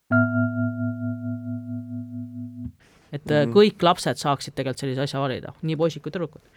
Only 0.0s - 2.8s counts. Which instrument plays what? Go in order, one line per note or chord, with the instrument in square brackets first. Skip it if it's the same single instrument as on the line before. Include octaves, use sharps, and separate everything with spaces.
[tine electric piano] A2 B3 E5 F6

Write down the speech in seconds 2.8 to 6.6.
et mm -hmm. kõik lapsed saaksid tegelikult sellise asja valida, nii poisid kui tüdrukud